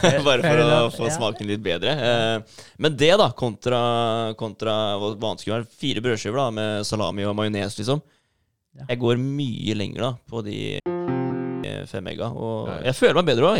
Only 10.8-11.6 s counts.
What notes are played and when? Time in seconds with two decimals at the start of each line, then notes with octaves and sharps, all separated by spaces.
10.86 F3
11.08 C3
11.30 C3